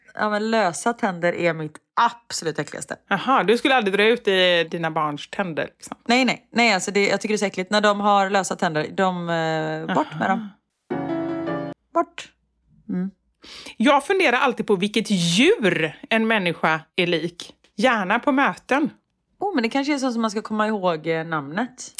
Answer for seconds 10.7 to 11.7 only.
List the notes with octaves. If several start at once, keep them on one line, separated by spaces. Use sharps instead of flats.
F#2 C#3 E3 F#4
E4
E4
C#3 E3 D5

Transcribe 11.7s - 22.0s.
Bort. Jag funderar alltid på vilket djur en människa är lik. Gärna på möten. Oh men det kanske är så som man ska komma ihåg eh, namnet.